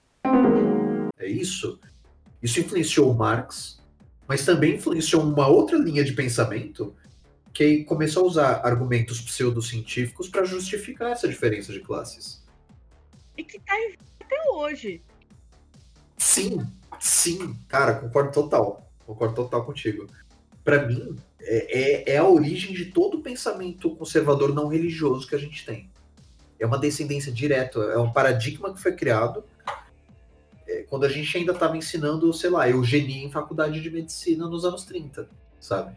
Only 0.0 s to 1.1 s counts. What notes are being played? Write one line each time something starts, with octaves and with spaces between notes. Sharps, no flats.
C4
B3
D#2 D#3 F#3 G#3 A#3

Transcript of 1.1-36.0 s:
é isso? Isso influenciou Marx, mas também influenciou uma outra linha de pensamento que começou a usar argumentos pseudocientíficos para justificar essa diferença de classes. E que tá em até hoje. Sim, sim, cara, concordo total. Concordo total contigo. Para mim, é, é, é a origem de todo o pensamento conservador não religioso que a gente tem é uma descendência direta, é um paradigma que foi criado é, quando a gente ainda estava ensinando, sei lá, eugenia em faculdade de medicina nos anos 30, sabe?